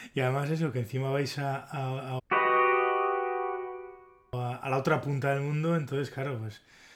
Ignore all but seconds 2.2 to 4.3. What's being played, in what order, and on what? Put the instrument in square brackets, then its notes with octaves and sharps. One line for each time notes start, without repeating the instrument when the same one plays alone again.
[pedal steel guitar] F#4 G4 B4 D#5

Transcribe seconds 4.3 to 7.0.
a- a la otra punta del mundo, entonces claro, pues,